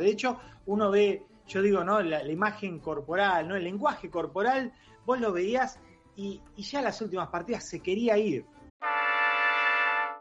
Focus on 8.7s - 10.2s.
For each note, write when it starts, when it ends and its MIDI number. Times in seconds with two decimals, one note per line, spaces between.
8.83 10.16 61
8.83 10.16 62
8.83 10.16 69
8.83 10.16 71
8.83 10.16 77
8.83 10.16 81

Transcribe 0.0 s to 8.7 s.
De hecho, uno ve, yo digo, ¿no? La, imagen corporal, ¿no? El lenguaje corporal, vos lo veías y, y ya las últimas partidas se quería ir